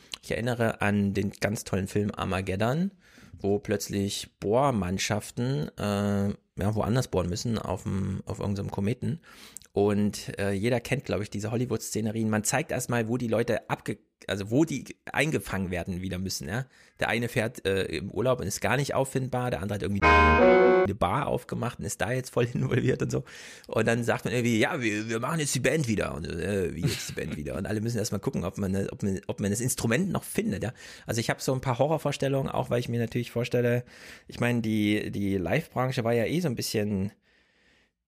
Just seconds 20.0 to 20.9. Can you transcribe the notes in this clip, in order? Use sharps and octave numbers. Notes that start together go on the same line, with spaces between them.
D#2 G#3 A#3 D#4
F3 F#3 B3